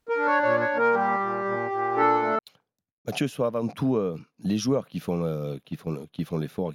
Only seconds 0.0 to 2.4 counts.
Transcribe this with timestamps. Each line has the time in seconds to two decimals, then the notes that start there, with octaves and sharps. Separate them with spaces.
0.09 A#4
0.17 D4
0.26 C#5
0.43 A#2 C#5
0.60 C#5
0.69 A#2
0.77 A#4
0.94 G3 G4
1.20 A#2
1.45 A#2
1.71 A#2
1.96 D4 A4
2.22 A3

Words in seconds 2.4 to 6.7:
Mathieu, soit avant tout euh, les joueurs qui font, euh, qui font, qui font l'effort,